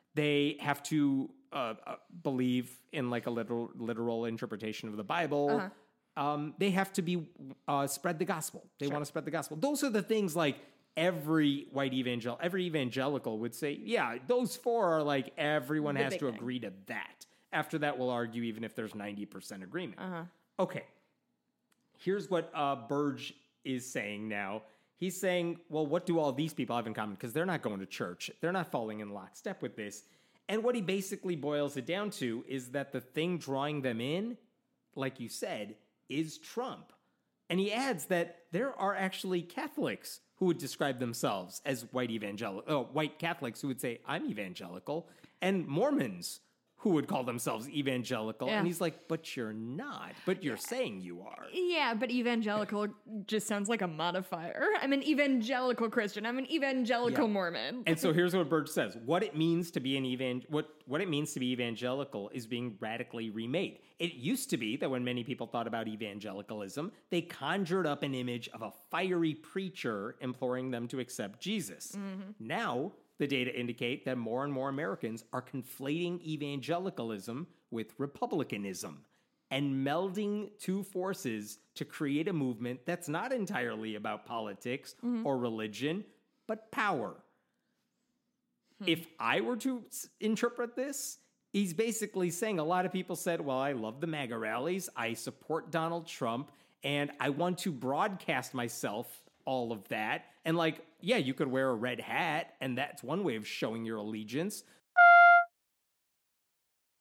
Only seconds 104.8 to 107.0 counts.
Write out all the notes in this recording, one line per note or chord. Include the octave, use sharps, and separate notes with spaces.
F5